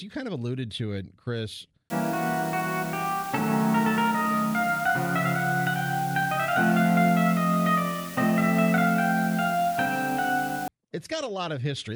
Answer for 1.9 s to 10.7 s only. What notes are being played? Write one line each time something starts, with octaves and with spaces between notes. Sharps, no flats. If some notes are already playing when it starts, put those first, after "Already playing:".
Already playing: E3 G3 A#3 C#4
F#4
F#4
G4
D#3 F#3 A3 C#4 A4
A#4
A4
A#4
D#5
F5
F#5
C#3 F3
E5
F5
F#5
F#5
G5
G5
D#5
E5
F5
F3 A3 C4 F#5
F5
F5
E5
D#5
D#5
D5
F3 A3 C4 D#5
E5
E5
F#5
F5
G5
F5
D3 G3 C4 G5
F#5